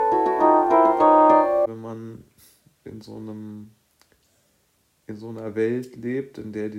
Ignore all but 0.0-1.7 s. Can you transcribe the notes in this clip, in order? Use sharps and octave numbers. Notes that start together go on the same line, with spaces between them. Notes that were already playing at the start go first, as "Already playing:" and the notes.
Already playing: A4 B4 C#5
E4 F#4
E4 F#4
D#4 F4 G4
E4 A#4 C5
A#4 C5
D#4 B4 C#5
C5 D5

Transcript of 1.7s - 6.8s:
wenn man in so einem in so einer Welt lebt, in der die